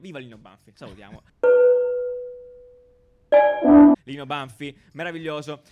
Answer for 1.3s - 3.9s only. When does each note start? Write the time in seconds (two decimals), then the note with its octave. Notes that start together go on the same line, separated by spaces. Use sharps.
1.43 B4
3.32 D5 G#5
3.63 B3 D4 E4